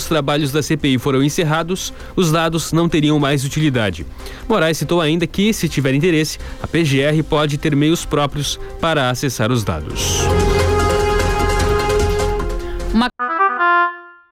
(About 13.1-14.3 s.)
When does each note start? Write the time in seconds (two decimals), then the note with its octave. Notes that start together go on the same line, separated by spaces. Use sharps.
13.19 B3
13.29 E4
13.39 G4
13.49 B3
13.58 F4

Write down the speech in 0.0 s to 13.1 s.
os trabalhos da CPI foram encerrados, os dados não teriam mais utilidade. Moraes citou ainda que, se tiver interesse, a PGR pode ter meios próprios para acessar os dados. Uma